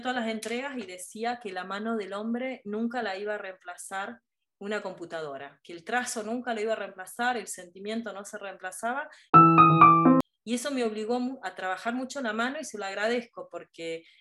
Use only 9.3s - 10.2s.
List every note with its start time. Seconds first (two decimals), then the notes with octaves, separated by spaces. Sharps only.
9.33 E3 E6
9.58 D#6
9.70 E3
9.81 D6
10.05 C4